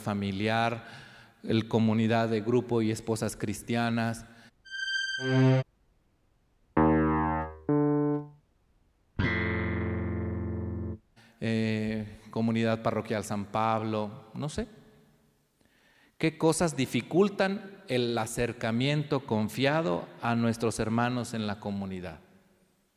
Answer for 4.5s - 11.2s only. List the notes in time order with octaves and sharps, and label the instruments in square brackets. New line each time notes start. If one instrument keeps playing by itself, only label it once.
[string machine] G6
C3
[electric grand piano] D#2
D3
[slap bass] F2 A2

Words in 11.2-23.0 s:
eh, comunidad parroquial San Pablo, no sé. ¿Qué cosas dificultan el acercamiento confiado a nuestros hermanos en la comunidad?